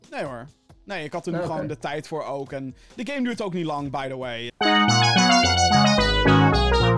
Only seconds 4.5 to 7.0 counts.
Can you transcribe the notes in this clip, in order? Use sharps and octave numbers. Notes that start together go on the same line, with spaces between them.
G#3 D#4 F#5
A#2 F#5
G#5
F#3 B3 F#5
F5
F2 F#5
F#5
C#3 G#3 F#5
D#5
G#1 B4
G#2 D#3 G#3 C#4 F#4
B1 G#4
A#4
A#2 F3